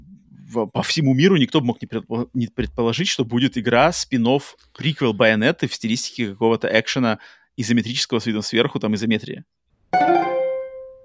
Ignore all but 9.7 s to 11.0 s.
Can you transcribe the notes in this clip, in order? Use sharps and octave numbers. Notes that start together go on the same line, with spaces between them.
F#5
D4
F4
G5
C5